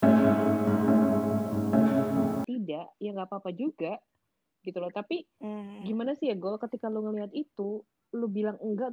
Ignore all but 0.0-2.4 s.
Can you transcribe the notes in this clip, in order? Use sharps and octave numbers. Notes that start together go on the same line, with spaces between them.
G#2 A3 C#4
G#2
G#2
G#2
G#2 A3 C#4
G#2
G#2
G#2
C#3 A3 C#4
C#3
F2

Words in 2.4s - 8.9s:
tidak ya nggak apa-apa juga gitu loh tapi mm. gimana sih ya gue ketika lo ngelihat itu lo bilang enggak